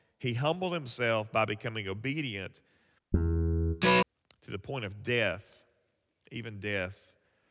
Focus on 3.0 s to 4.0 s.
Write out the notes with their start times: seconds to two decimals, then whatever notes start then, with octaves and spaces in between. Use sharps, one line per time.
3.14 E2
3.83 F#3 B4